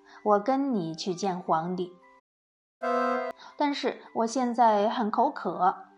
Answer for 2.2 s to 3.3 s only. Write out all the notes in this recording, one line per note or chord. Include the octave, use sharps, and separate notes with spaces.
B3 C5 E5 F5